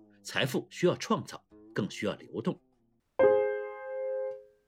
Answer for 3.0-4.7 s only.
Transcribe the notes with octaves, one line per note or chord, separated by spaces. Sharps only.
G#4 C5